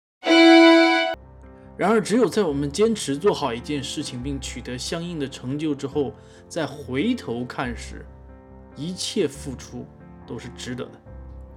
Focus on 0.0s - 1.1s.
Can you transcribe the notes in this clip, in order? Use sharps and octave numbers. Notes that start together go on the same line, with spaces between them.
E4 F#5